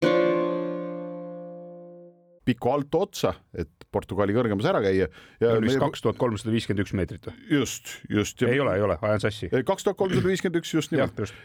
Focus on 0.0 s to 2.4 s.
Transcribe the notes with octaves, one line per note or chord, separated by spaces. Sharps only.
F3 D4 C5 C#5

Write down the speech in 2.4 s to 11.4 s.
Pico Alto otsa, et Portugali kõrgemas ära käia. ja on vist kaks tuhat kolmsada viiskümmend üks meetrit või? just, just. ei ole, ei ole, ajan sassi. kaks tuhat kolmsada viiskümmend üks just nimelt.